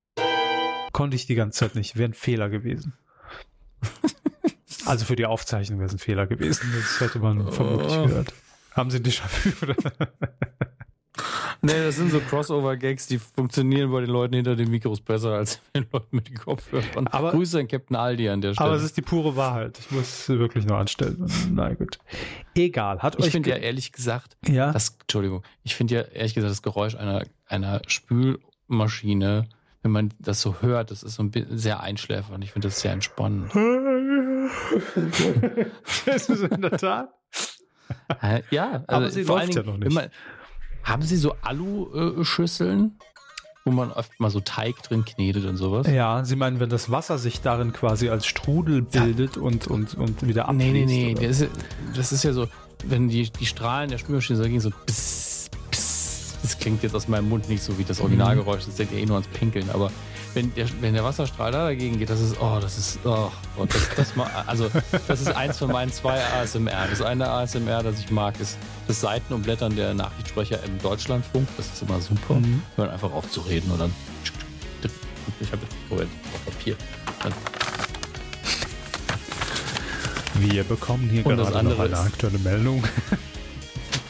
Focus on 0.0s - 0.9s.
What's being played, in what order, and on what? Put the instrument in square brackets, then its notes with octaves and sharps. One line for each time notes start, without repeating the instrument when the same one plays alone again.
[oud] B3 E4 A#4 [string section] G5 B5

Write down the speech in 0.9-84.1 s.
Konnte ich die ganze Zeit nicht. Wäre ein Fehler gewesen. Also für die Aufzeichnung wäre es ein Fehler gewesen. Das hätte man vermutlich gehört. Haben Sie nicht dafür? Nee, das sind so Crossover-Gags, die funktionieren bei den Leuten hinter den Mikros besser als bei den Leuten mit den Kopfhörern. Aber- Grüße an Captain Aldi an der Stelle. Aber es ist die pure Wahrheit. Ich muss sie wirklich noch anstellen. Na gut. Egal. Hat ich finde ja ehrlich gesagt, Ja? das, Entschuldigung, ich finde ja ehrlich gesagt das Geräusch einer, einer Spülmaschine, wenn man das so hört, das ist so ein bisschen sehr einschläfernd. Ich finde das sehr entspannend. das ist in der Tat. Hä? Ja, also Aber sie vor läuft allen ja Dingen, noch nicht. man- haben Sie so Alu-Schüsseln, wo man oft mal so Teig drin knetet und sowas? Ja, Sie meinen, wenn das Wasser sich darin quasi als Strudel bildet und, und, und wieder abfließt? Nee, nee, nee. Das ist, das ist ja so, wenn die, die Strahlen der Spülmaschine so gehen, so pss, pss. Das klingt jetzt aus meinem Mund nicht so wie das Originalgeräusch, das denkt ihr eh nur ans Pinkeln. Aber wenn der, wenn der Wasserstrahl da dagegen geht, das ist, oh, das ist, oh, oh das, das mal, also, das ist eins von meinen zwei ASMR. Das eine ASMR, das ich mag, ist das Seitenumblättern der Nachrichtensprecher im Deutschlandfunk. Das ist immer super. Mhm. Hören einfach auf zu reden und dann, ich habe jetzt, Moment, auf Papier. Dann Wir bekommen hier Und gerade noch eine ist- aktuelle Meldung.